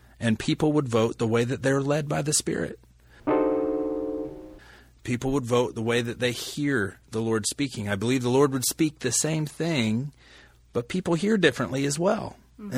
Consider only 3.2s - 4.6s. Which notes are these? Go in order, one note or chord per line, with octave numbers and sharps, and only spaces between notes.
D4 D#4 F#4 G4 A4 C5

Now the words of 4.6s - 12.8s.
People would vote the way that they hear the Lord speaking. I believe the Lord would speak the same thing, but people hear differently as well. Mm-hmm.